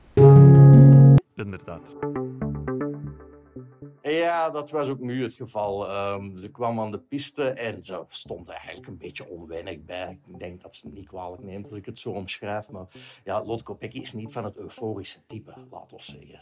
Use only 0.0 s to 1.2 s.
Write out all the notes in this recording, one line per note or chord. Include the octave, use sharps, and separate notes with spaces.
C#3 G#4
F3
C#3
A#3
C#3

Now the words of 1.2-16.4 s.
hè? Inderdaad. Ja, dat was ook nu het geval. Ehm, ze kwam aan de piste en ze stond eigenlijk een beetje onwennig bij. Ik denk dat ze het niet kwalijk neemt als ik het zo omschrijf. Maar ja, Kopecky is niet van het euforische type, laten we zeggen.